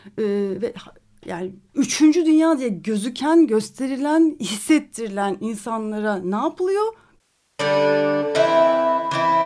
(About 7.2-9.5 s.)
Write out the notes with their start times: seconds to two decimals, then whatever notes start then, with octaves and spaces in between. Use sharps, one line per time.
7.59 D3 G3 D4
8.35 E3 C4 E4 E5
9.11 E3 C4 E4